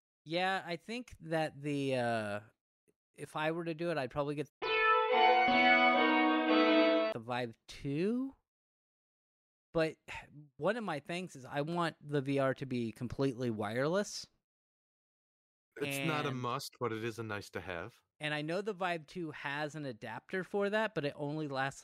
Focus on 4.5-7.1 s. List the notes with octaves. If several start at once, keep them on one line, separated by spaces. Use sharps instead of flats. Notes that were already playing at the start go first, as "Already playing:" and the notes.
A4 B4
A#3 F4 F#5
B3 E4 C#5
D#4 A#4 C#5
A3 B4 E5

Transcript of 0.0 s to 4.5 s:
Yeah, I think that the uh if I were to do it, I'd probably get